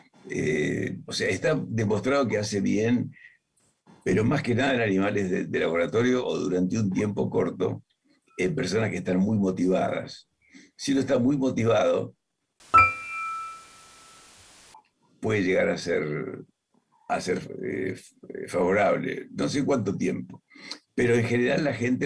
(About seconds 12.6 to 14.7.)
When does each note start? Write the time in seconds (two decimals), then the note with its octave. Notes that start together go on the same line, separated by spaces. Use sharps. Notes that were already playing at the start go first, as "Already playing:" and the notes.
12.74 E6 D7